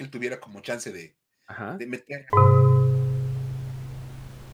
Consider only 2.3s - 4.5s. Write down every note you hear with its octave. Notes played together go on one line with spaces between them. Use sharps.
G#2 C3